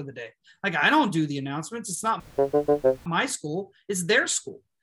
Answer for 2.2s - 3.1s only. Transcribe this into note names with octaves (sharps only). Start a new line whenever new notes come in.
C#3
D3
D3
C3